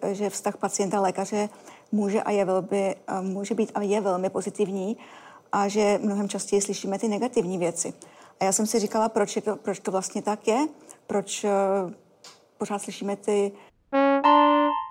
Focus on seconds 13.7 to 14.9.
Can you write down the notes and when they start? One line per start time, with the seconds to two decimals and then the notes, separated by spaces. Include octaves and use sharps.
13.93 C#4
14.24 D4 A5 A#5 C6